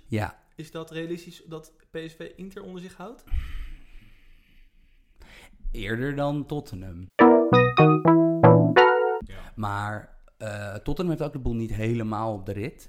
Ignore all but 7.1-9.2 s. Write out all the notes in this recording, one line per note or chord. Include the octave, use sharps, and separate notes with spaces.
B3 E4 A#4 D5
B1 B3 D#6 A#6
D#3 F#4 D#6
E3 E4
A#2 E3 B3 C#4 D4 E4
F#4 A4 B4 F#5 A#5 F6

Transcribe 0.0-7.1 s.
Ja, Is dat realistisch dat PSV Inter onder zich houdt? Eerder dan Tottenham.